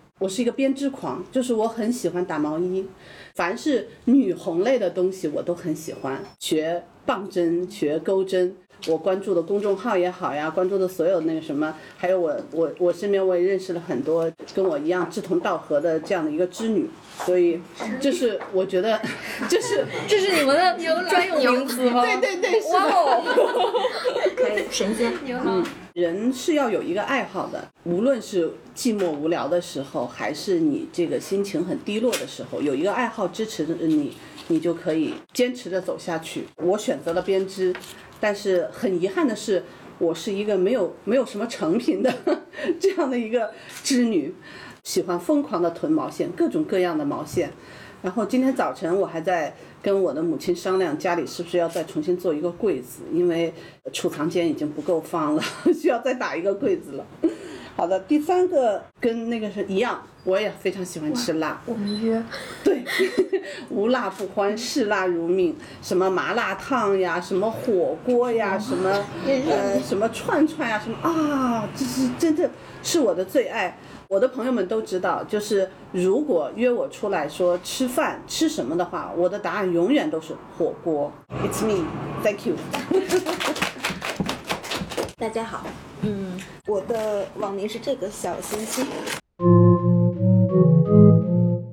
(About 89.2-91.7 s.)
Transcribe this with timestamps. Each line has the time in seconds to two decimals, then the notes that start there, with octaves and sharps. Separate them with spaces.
89.41 A2 F3 F4
89.78 A#2 F3
90.15 A2 F#3
90.51 C#3 E3 F#3 F#4
90.87 A2 E3 G#3 G#4
91.24 A#2 F3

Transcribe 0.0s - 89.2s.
我是一个编织狂，就是我很喜欢打毛衣，凡是女红类的东西我都很喜欢，学棒针、学钩针。我关注的公众号也好呀，关注的所有那个什么，还有我我我身边我也认识了很多跟我一样志同道合的这样的一个织女，所以就是我觉得，就是这是你们的专有名词吗？对对对。哇哦，可以神仙。嗯，人是要有一个爱好的，无论是寂寞无聊的时候，还是你这个心情很低落的时候，有一个爱好支持着你，你就可以坚持着走下去。我选择了编织，但是很遗憾的是，我是一个没有没有什么成品的这样的一个织女，喜欢疯狂的囤毛线，各种各样的毛线。然后今天早晨我还在跟我的母亲商量，家里是不是要再重新做一个柜子，因为储藏间已经不够放了， 需要再打一个柜子了。好的，第三个跟那个是一样，我也非常喜欢吃辣。我们约对，无辣不欢，嗜辣如命。什么麻辣烫呀，什么火锅呀，什么呃什么串串呀，什么啊，这是真的是我的最爱。我的朋友们都知道，就是如果约我出来说吃饭吃什么的话，我的答案永远都是火锅。It's me, thank you。大家好，嗯，我的网名是这个小星星，